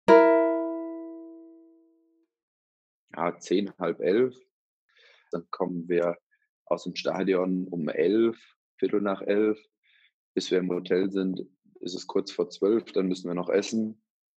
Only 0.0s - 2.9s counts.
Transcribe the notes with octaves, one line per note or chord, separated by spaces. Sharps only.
E4 A#4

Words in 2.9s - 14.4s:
ja, zehn, halb elf. Dann kommen wir aus dem Stadion um elf, Viertel nach elf. Bis wir im Hotel sind, ist es kurz vor zwölf, dann müssen wir noch essen.